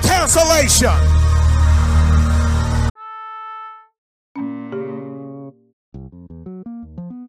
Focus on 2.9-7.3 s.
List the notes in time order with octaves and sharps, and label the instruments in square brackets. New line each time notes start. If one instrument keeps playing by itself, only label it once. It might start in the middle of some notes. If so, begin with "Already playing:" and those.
[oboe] A4
[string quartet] A#2 [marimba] C#4
[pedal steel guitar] C#3 [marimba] G4
[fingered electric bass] C2
F2
E2
F#3
A#3
D#2
F3
B3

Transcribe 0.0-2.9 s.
cancellation.